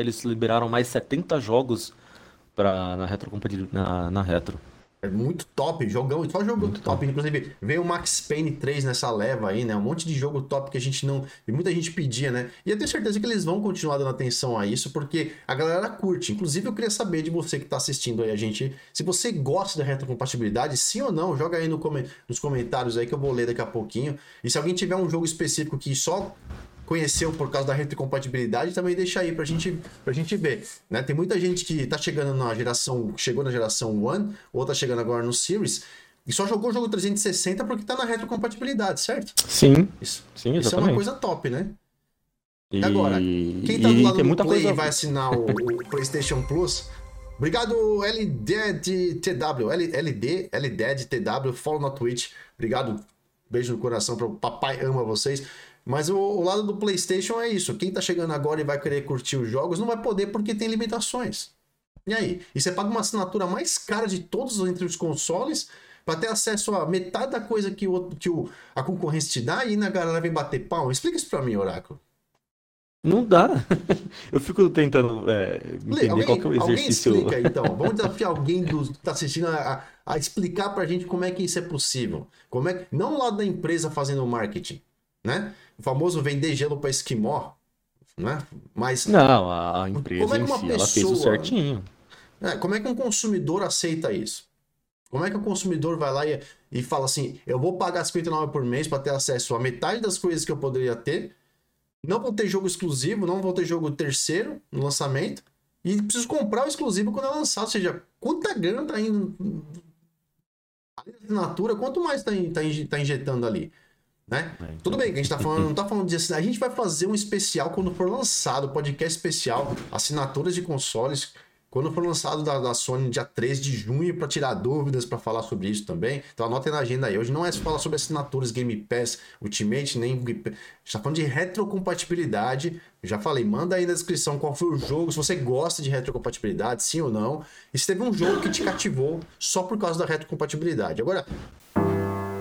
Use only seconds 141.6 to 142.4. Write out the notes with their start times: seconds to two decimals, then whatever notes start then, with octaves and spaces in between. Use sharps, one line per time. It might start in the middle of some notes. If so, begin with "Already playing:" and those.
141.76 G2 E3 G3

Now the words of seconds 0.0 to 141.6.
Eles liberaram mais 70 jogos pra, na, retrocompatibilidade, na, na retro. É muito top, jogão, só jogo muito top. top. Inclusive, veio o Max Payne 3 nessa leva aí, né? Um monte de jogo top que a gente não. E muita gente pedia, né? E eu tenho certeza que eles vão continuar dando atenção a isso, porque a galera curte. Inclusive, eu queria saber de você que tá assistindo aí a gente, se você gosta da retrocompatibilidade, sim ou não, joga aí no nos comentários aí que eu vou ler daqui a pouquinho. E se alguém tiver um jogo específico que só conheceu por causa da retrocompatibilidade, também deixa aí pra gente, pra gente ver. Né? Tem muita gente que tá chegando na geração, chegou na geração One, ou tá chegando agora no Series, e só jogou o jogo 360 porque tá na retrocompatibilidade, certo? Sim. Isso, Sim, isso é uma coisa top, né? E... Agora, quem tá do lado do Play coisa... e vai assinar o, o PlayStation Plus, Obrigado, LDTW, LD, LDTW, follow na Twitch. Obrigado, beijo no coração, o papai ama vocês. Mas o, o, lado do PlayStation é isso. Quem tá chegando agora e vai querer curtir os jogos não vai poder porque tem limitações. E aí? E você paga uma assinatura mais cara de todos entre os consoles para ter acesso a metade da coisa que, o, que o, a concorrência te dá e na galera vem bater pau. Explica isso para mim, Oráculo. Não dá. Eu fico tentando é, entender alguém, qual que é o exercício. Alguém explica, então. Vamos desafiar alguém do, que está assistindo a, a, explicar para a gente como é que isso é possível. Como é, não lá da empresa fazendo marketing, né? O famoso vender gelo para esquimó, né? Mas não, a empresa como é que uma si, pessoa, ela fez o certinho. É, como é que um consumidor aceita isso? Como é que o consumidor vai lá e, e fala assim: eu vou pagar 59 por mês para ter acesso a metade das coisas que eu poderia ter não vão ter jogo exclusivo, não vão ter jogo terceiro no lançamento. E preciso comprar o exclusivo quando é lançado. Ou seja, quanta grana tá indo. A assinatura, quanto mais tá, tá, tá injetando ali. Né? É, então... Tudo bem que a gente tá falando, não tá falando de assinar. A gente vai fazer um especial quando for lançado, podcast especial, assinaturas de consoles quando for lançado da, da Sony dia 3 de junho, para tirar dúvidas, para falar sobre isso também. Então anotem na agenda aí. Hoje não é só falar sobre assinaturas Game Pass Ultimate, nem. está falando de retrocompatibilidade. já falei, manda aí na descrição qual foi o jogo, se você gosta de retrocompatibilidade, sim ou não. E se teve um jogo que te cativou só por causa da retrocompatibilidade. Agora,